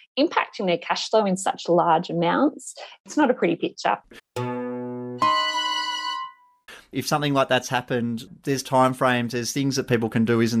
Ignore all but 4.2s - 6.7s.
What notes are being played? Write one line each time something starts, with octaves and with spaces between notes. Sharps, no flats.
B2
D#4 B5 C6 F#6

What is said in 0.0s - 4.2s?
impacting their cash flow in such large amounts, it's not a pretty picture.